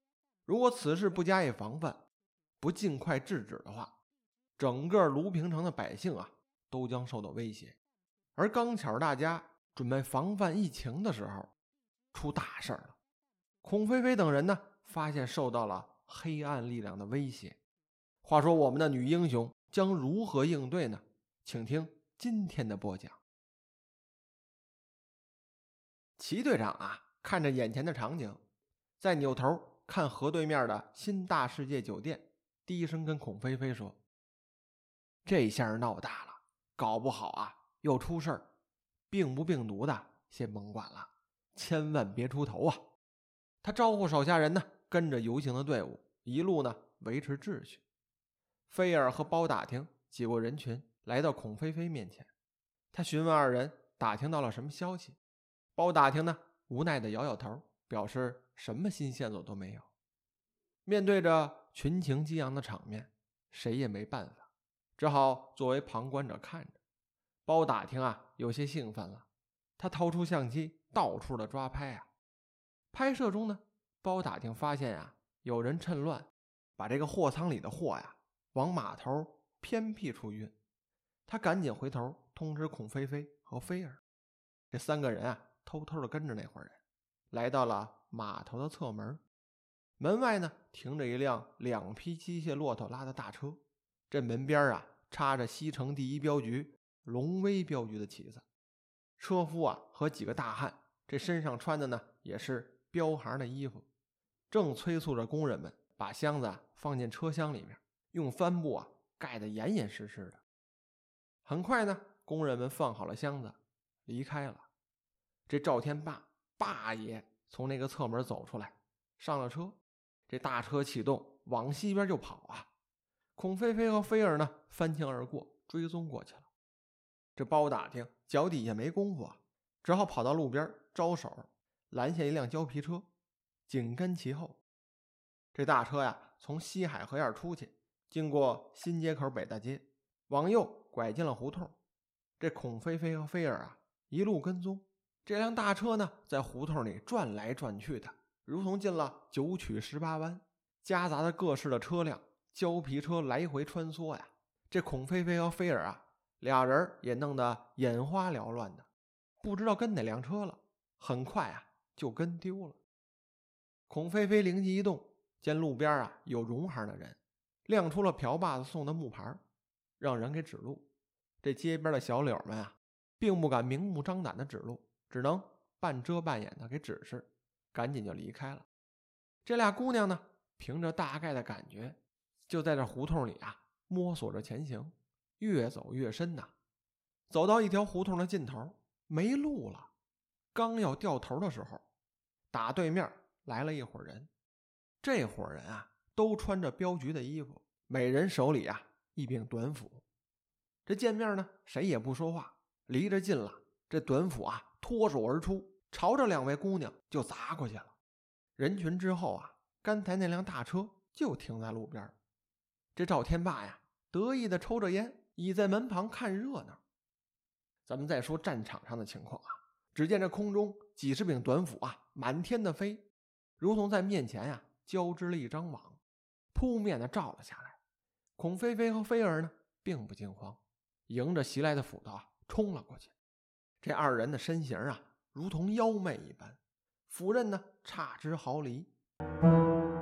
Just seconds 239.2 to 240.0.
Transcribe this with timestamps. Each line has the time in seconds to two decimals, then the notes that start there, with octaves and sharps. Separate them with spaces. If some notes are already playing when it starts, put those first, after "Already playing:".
Already playing: E2 D#3
239.42 E3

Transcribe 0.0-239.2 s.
如果此事不加以防范，不尽快制止的话，整个卢平城的百姓啊，都将受到威胁。而刚巧大家准备防范疫情的时候，出大事了。孔飞飞等人呢，发现受到了黑暗力量的威胁。话说，我们的女英雄将如何应对呢？请听今天的播讲。齐队长啊，看着眼前的场景，再扭头看河对面的新大世界酒店，低声跟孔飞飞说：“这下闹大了，搞不好啊！”又出事儿，病不病毒的先甭管了，千万别出头啊！他招呼手下人呢，跟着游行的队伍一路呢维持秩序。菲尔和包打听挤过人群，来到孔飞飞面前。他询问二人打听到了什么消息。包打听呢，无奈的摇摇头，表示什么新线索都没有。面对着群情激昂的场面，谁也没办法，只好作为旁观者看着。包打听啊，有些兴奋了。他掏出相机，到处的抓拍啊。拍摄中呢，包打听发现啊，有人趁乱把这个货仓里的货呀往码头偏僻处运。他赶紧回头通知孔飞飞和菲儿，这三个人啊，偷偷的跟着那伙人，来到了码头的侧门。门外呢，停着一辆两匹机械骆驼拉的大车。这门边啊，插着西城第一镖局。龙威镖局的旗子，车夫啊和几个大汉，这身上穿的呢也是镖行的衣服，正催促着工人们把箱子啊放进车厢里面，用帆布啊盖得严严实实的。很快呢，工人们放好了箱子，离开了。这赵天霸霸爷从那个侧门走出来，上了车，这大车启动，往西边就跑啊。孔飞飞和菲儿呢翻墙而过，追踪过去了。这包打听脚底下没功夫啊，只好跑到路边招手，拦下一辆胶皮车，紧跟其后。这大车呀，从西海河沿出去，经过新街口北大街，往右拐进了胡同。这孔飞飞和菲儿啊，一路跟踪。这辆大车呢，在胡同里转来转去的，如同进了九曲十八弯，夹杂着各式的车辆，胶皮车来回穿梭呀。这孔飞飞和菲儿啊。俩人也弄得眼花缭乱的，不知道跟哪辆车了。很快啊，就跟丢了。孔飞飞灵机一动，见路边啊有荣行的人，亮出了瓢把子送的木牌，让人给指路。这街边的小柳们啊，并不敢明目张胆的指路，只能半遮半掩的给指示，赶紧就离开了。这俩姑娘呢，凭着大概的感觉，就在这胡同里啊摸索着前行。越走越深呐，走到一条胡同的尽头，没路了。刚要掉头的时候，打对面来了一伙人。这伙人啊，都穿着镖局的衣服，每人手里啊一柄短斧。这见面呢，谁也不说话，离着近了，这短斧啊脱手而出，朝着两位姑娘就砸过去了。人群之后啊，刚才那辆大车就停在路边。这赵天霸呀，得意的抽着烟。倚在门旁看热闹。咱们再说战场上的情况啊，只见这空中几十柄短斧啊，满天的飞，如同在面前呀交织了一张网，扑面的照了下来。孔飞飞和飞儿呢，并不惊慌，迎着袭来的斧头啊，冲了过去。这二人的身形啊，如同妖魅一般，斧刃呢差之毫厘，